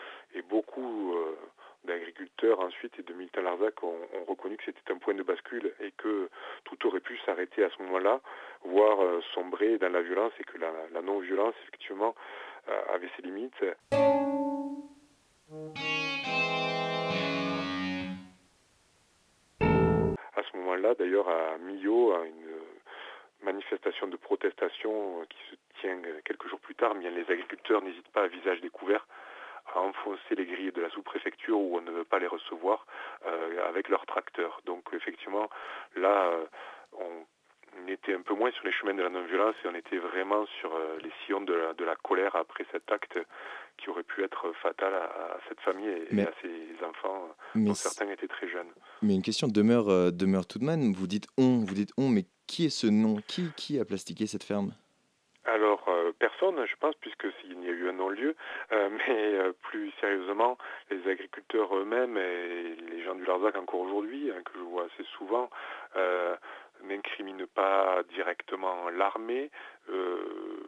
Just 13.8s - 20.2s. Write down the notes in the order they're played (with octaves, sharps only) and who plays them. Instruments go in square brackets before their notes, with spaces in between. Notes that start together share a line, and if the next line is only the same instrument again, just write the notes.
[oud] C#4 D4
[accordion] D#3
[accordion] D#3 [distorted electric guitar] C#4
[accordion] E3 G#3 [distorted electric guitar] C5 G5
[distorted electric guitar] F#2 F#3
[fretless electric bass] E1 [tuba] A1 [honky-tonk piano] D#2 G#3 E7 [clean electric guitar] A4 A5 A#5